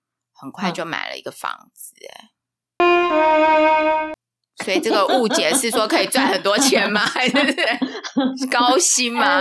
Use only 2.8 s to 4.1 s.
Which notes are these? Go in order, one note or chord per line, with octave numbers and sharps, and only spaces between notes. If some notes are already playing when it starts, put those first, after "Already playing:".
Already playing: F4
D#4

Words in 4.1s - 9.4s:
所以这个误解是说可以赚很多钱吗？还是高薪吗？